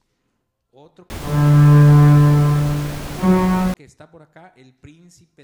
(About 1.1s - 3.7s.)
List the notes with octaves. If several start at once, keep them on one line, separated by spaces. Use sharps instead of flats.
D3
F#3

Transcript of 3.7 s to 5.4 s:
que está por acá, El príncipe